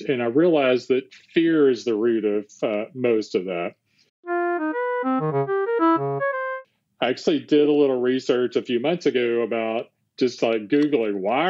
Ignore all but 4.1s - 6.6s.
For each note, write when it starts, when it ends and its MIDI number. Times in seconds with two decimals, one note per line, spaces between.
4.26 4.56 65
4.59 4.72 63
4.74 5.03 71
5.04 5.20 60
5.20 5.30 51
5.32 5.42 49
5.47 5.62 67
5.67 5.76 70
5.80 5.97 64
5.99 6.15 49
6.20 6.31 73
6.33 6.57 72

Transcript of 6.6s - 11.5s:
I actually did a little research a few months ago about just like Googling, why